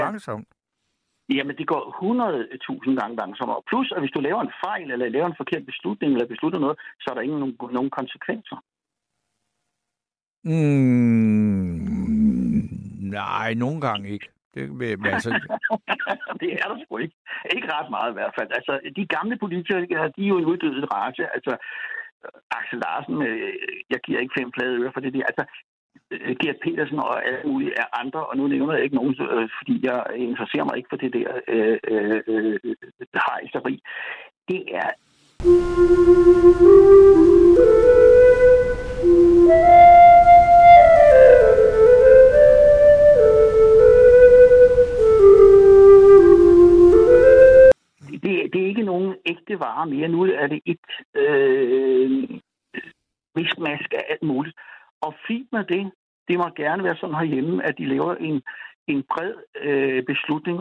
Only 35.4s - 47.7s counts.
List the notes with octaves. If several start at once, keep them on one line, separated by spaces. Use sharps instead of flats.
F4
G4
E4
F4
F4
B4
A4
B4
F4
F4
F4
E5
F5
F5
F5
D5
E5
D5
C5
B4
A4
A4
A4
B4
C5
D5
B4
A4
B4
A4
G4
A4
G4
F4
F4
F4
F4
A4
B4
C5
C5